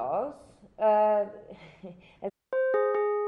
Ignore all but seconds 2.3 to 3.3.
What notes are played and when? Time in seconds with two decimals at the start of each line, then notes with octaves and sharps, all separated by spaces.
2.53 C5
2.74 G#4
2.95 G#4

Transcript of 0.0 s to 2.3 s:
aus? Äh, er